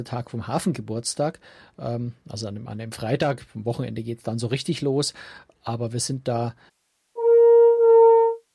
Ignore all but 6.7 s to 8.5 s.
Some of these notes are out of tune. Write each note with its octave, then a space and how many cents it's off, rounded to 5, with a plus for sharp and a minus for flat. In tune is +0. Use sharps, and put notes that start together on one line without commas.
A#4 +0
A#4 -35